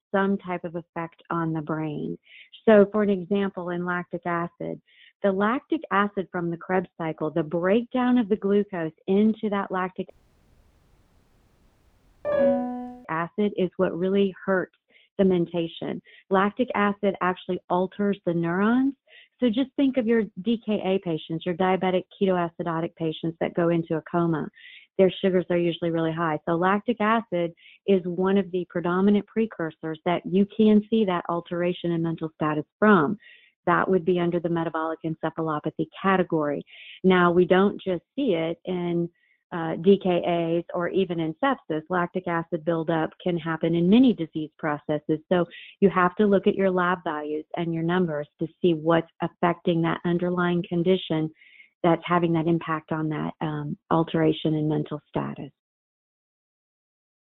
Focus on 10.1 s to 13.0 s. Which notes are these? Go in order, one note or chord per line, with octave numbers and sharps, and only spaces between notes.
D5
C#5
B3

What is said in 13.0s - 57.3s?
acid is what really hurts the mentation. Lactic acid actually alters the neurons so just think of your DKA patients, your diabetic ketoacidotic patients that go into a coma. Their sugars are usually really high. So lactic acid is one of the predominant precursors that you can see that alteration in mental status from. That would be under the metabolic encephalopathy category. Now, we don't just see it in uh, DKAs or even in sepsis, lactic acid buildup can happen in many disease processes. So you have to look at your lab values and your numbers to see what's affecting that underlying condition that's having that impact on that um, alteration in mental status.